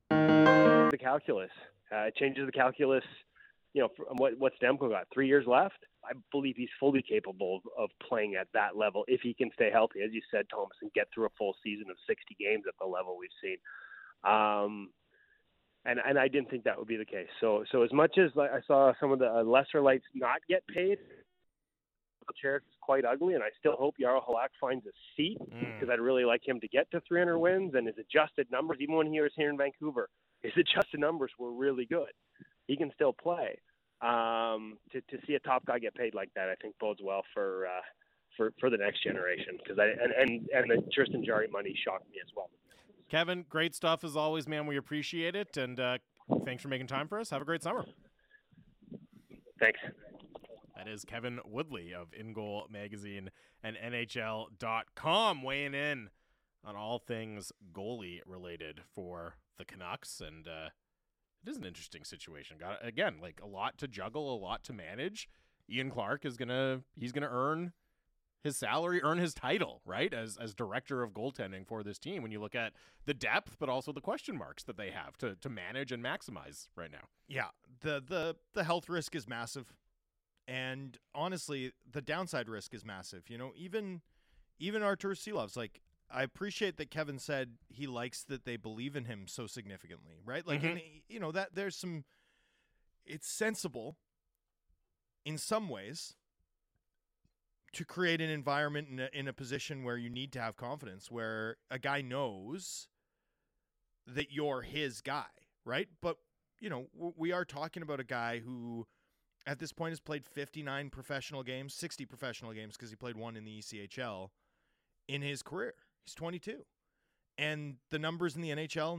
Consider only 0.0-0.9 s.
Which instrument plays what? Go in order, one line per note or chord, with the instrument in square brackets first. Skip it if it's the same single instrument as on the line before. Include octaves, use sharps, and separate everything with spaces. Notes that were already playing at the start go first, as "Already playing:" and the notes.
[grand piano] D#3
D#3
D#3 C5
A#3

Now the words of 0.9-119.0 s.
the calculus. Uh, it changes the calculus. You know, from what what Stamkos got three years left. I believe he's fully capable of, of playing at that level if he can stay healthy, as you said, Thomas, and get through a full season of 60 games at the level we've seen. Um, and and I didn't think that would be the case. So so as much as like, I saw some of the uh, lesser lights not get paid, the chair is quite ugly, and I still hope Jaro Halak finds a seat because Mm. I'd really like him to get to 300 wins and his adjusted numbers, even when he was here in Vancouver, his adjusted numbers were really good. He can still play. Um, to to see a top guy get paid like that, I think bodes well for uh, for for the next generation. Because I and and and the Tristan Jarry money shocked me as well. Kevin, great stuff as always, man. We appreciate it, and uh, thanks for making time for us. Have a great summer. Thanks. That is Kevin Woodley of In Goal Magazine and NHL.com weighing in on all things goalie related for the Canucks. And uh, it is an interesting situation. Got again, like a lot to juggle, a lot to manage. Ian Clark is gonna he's gonna earn his salary, earn his title, right? As as director of goaltending for this team. When you look at the depth, but also the question marks that they have to to manage and maximize right now. Yeah, the the the health risk is massive, and honestly, the downside risk is massive. You know, even even Artur Silovs, like I appreciate that Kevin said he likes that they believe in him so significantly, right? Like, mm-hmm. and, you know that there's some, it's sensible in some ways to create an environment in a, in a position where you need to have confidence, where a guy knows that you're his guy, right? But you know, we are talking about a guy who at this point has played 59 professional games, 60 professional games because he played one in the ECHL in his career. He's 22. And the numbers in the NHL